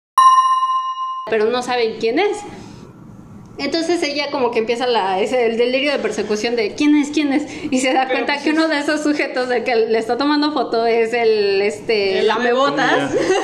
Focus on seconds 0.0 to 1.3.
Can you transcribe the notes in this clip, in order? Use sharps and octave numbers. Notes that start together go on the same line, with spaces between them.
C6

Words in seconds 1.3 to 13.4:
pero no saben quién es. Entonces ella como que empieza la, ese, el delirio de persecución de quién es, quién es, y se da Pero, cuenta pues, que uno de esos sujetos del que le está tomando foto es el, este, El lamebotas,